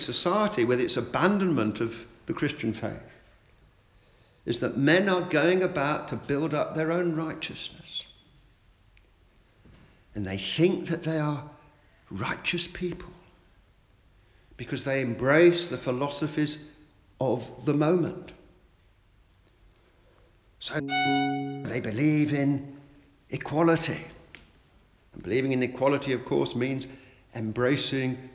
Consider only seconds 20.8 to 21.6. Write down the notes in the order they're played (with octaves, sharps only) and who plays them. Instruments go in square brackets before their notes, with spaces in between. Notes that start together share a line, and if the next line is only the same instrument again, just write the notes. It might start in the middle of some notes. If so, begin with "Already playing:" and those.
Already playing: [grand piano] C#3
[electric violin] F#5
[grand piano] C#3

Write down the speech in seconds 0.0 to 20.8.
society, with its abandonment of the Christian faith, is that men are going about to build up their own righteousness. And they think that they are righteous people because they embrace the philosophies of the moment. So